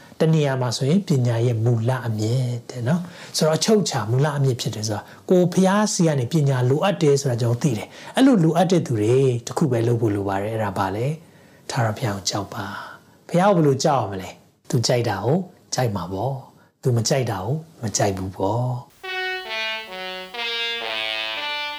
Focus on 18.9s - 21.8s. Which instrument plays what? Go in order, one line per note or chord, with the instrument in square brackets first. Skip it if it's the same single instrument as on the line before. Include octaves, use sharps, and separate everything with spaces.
[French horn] F#4
A3
F#3
A#3
A2
D4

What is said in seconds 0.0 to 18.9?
တနည်းအားမှာဆိုရင်ပညာရဲ့မူလအမြင်တဲ့နော်ဆိုတော့အချုပ်ချာမူလအမြင်ဖြစ်တယ်ဆိုတာကိုဖျားစီကနေပညာလိုအပ်တယ်ဆိုတာကျွန်တော်သိတယ်အဲ့လိုလိုအပ်တဲ့သူတွေတခုပဲလုပ်ဖို့လိုပါတယ်အဲ့ဒါပါလေထာရဖျားကိုကြောက်ပါဖျားကိုဘယ်လိုကြောက်ရမလဲသူကြိုက်တာဟုတ်ကြိုက်မှာပေါ့သူမကြိုက်တာဟုတ်မကြိုက်ဘူးပေါ့